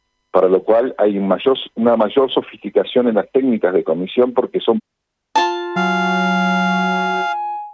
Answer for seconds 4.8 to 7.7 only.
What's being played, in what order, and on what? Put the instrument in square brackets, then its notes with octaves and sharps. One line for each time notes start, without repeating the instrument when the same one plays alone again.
[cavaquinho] F4 A5
[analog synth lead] F#3 [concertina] F5 [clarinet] G#5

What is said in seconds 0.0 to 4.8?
para lo cual hay mayor, una mayor sofisticación en las técnicas de comisión porque son